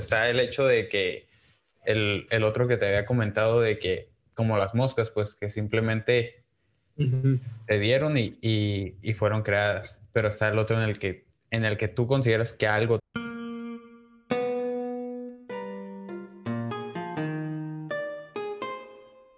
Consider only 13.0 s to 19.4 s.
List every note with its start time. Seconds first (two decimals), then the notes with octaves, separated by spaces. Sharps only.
13.16 A#3
14.31 B3
15.49 G3 B4 D5 A#5
16.09 F4
16.46 A#2
16.71 G#4
16.95 F3
17.17 D#3
17.91 D5
18.36 G#4
18.62 C5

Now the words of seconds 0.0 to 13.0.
está el hecho de que el, el otro que te había comentado de que como las moscas, pues que simplemente te dieron y, y- y fueron creadas, pero está el otro en el que, en el que tú consideras que algo